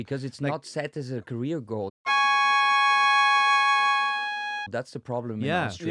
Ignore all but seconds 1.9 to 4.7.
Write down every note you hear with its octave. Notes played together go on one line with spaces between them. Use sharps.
G#5 C#6